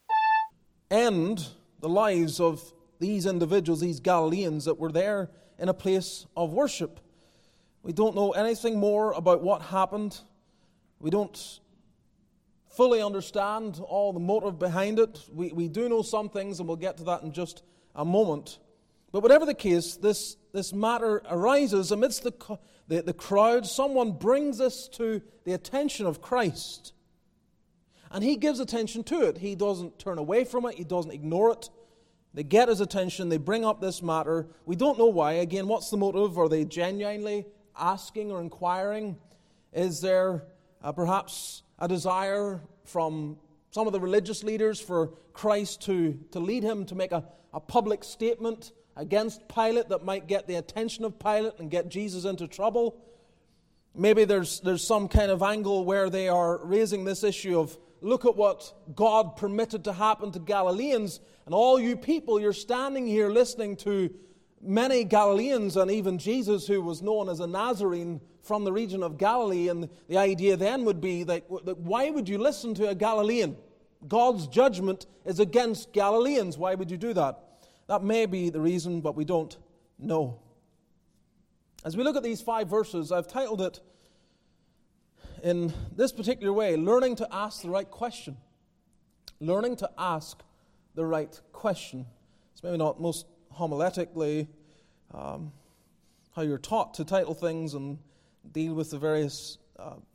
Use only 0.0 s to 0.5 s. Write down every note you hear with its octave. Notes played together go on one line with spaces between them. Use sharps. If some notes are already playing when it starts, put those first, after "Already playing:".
A5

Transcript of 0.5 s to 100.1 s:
end the lives of these individuals, these Galileans that were there in a place of worship. We don't know anything more about what happened. We don't fully understand all the motive behind it. We, we do know some things, and we'll get to that in just a moment. But whatever the case, this, this matter arises amidst the, the, the crowd. Someone brings this to the attention of Christ. And he gives attention to it. He doesn't turn away from it, he doesn't ignore it. They get his attention, they bring up this matter. We don't know why. Again, what's the motive? Are they genuinely asking or inquiring? Is there uh, perhaps a desire from some of the religious leaders for Christ to, to lead him to make a, a public statement against Pilate that might get the attention of Pilate and get Jesus into trouble? Maybe there's, there's some kind of angle where they are raising this issue of look at what God permitted to happen to Galileans, and all you people, you're standing here listening to many Galileans and even Jesus, who was known as a Nazarene from the region of Galilee. And the idea then would be that, that why would you listen to a Galilean? God's judgment is against Galileans. Why would you do that? That may be the reason, but we don't know. As we look at these five verses, I've titled it in this particular way Learning to Ask the Right Question. Learning to ask the right question. It's maybe not most homiletically um, how you're taught to title things and deal with the various uh,